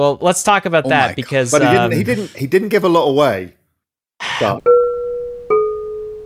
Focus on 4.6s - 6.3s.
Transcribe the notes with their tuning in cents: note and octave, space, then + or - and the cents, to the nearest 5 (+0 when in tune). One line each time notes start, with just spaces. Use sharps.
B4 -35
G#4 +45